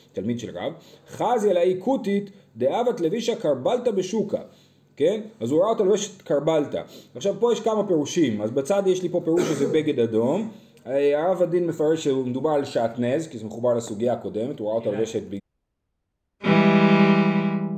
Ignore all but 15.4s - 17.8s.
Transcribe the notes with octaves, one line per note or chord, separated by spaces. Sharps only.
E3 G3 G#3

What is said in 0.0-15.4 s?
תלמיד של רב, חזי אלאי כותית דאבת לבישה קרבלתא בשוקה. כן? אז הוא ראה אותו לובשת קרבלתא. עכשיו פה יש כמה פירושים, אז בצד יש לי פה פירוש שזה בגד אדום. הרב הדין מפרש שמדובר על שעטנז, כי זה מחובר לסוגיה הקודמת, הוא ראה אותה לובשת